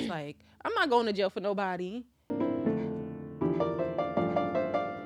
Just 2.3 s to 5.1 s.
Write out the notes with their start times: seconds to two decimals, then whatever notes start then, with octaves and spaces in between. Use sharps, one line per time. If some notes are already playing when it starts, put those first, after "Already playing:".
Already playing: A2 F3 A#3 C4 D4
2.40 C4 E4
2.64 F2 D3 A3
3.41 E2 D3 F3 E4 G4
3.60 A#4 D5
3.79 C5 E5
3.98 D5 F5
4.17 A1 G2 F3 A3 D5 F5
4.36 D5 F5
4.55 C5 E5
4.74 D5 F5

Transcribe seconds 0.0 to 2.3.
like, I'm not going to jail for nobody.